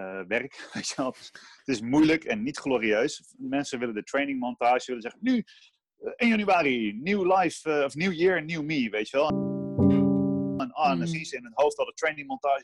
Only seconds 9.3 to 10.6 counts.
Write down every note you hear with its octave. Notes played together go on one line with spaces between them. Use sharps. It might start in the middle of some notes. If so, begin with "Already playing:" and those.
Already playing: C#3 G3 E4
C#3 G3 C#4